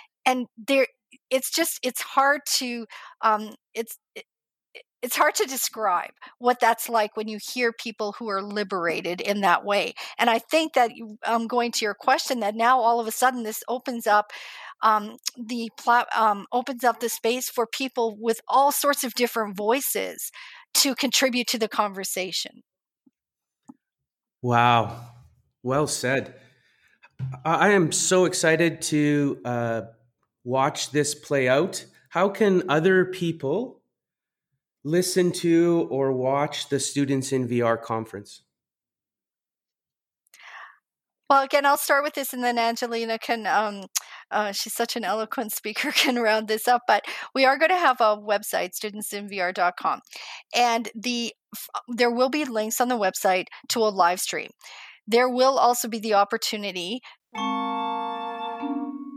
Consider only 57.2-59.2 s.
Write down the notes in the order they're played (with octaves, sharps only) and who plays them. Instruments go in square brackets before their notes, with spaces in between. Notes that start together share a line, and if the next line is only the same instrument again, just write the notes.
[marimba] G#3 C4 [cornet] A#3 [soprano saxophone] A5 [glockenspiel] C#6 C#7
[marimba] B3 C#4 D4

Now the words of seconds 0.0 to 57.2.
and there it's just it's hard to um, it's it, it's hard to describe what that's like when you hear people who are liberated in that way. And I think that I'm um, going to your question that now all of a sudden this opens up um, the plat- um, opens up the space for people with all sorts of different voices to contribute to the conversation. Wow, well said. I am so excited to uh, watch this play out, how can other people listen to or watch the Students in VR conference? Well, again, I'll start with this, and then Angelina can. Um, uh, she's such an eloquent speaker, can round this up. But we are going to have a website, studentsinvr.com, and the there will be links on the website to a live stream. There will also be the opportunity